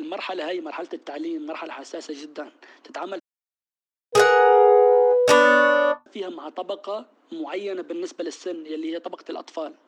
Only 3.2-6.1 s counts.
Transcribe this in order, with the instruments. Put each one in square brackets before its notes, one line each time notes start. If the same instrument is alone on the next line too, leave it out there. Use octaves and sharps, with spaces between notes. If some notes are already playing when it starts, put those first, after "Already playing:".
[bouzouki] G#4 A#4 F#5 [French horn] B4
[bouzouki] B3 D4 C#5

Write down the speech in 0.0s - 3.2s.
المرحلة هاي مرحلة التعليم مرحلة حساسة جدا تتعامل